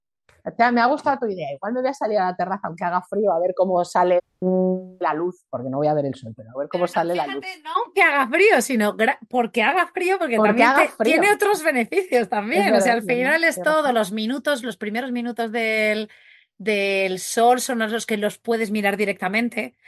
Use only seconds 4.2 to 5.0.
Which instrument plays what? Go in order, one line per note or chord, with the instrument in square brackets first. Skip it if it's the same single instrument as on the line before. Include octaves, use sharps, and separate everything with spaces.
[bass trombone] F#3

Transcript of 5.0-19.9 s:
la luz, porque no voy a ver el sol, pero a ver cómo sale la luz. No que haga frío, sino porque haga frío, porque, también tiene otros beneficios también. o sea, al final es todo, los minutos, los primeros minutos del, del sol son los que los puedes mirar directamente.